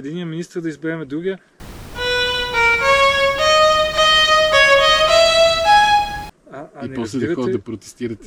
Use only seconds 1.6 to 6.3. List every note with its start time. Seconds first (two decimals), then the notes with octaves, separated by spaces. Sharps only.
1.98 B4
2.54 A#4
2.82 C#5
3.39 D#5
3.95 D#5
4.53 C#5
4.81 D#5
5.09 E5
5.66 G#5